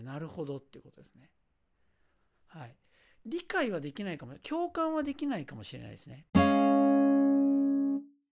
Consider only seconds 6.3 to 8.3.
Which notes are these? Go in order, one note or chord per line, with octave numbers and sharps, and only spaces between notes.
G#3 C#4 C#5 F5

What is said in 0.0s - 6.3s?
なるほどっていうことですね。はい。理解はできないかも、共感はできないかもしれないですね。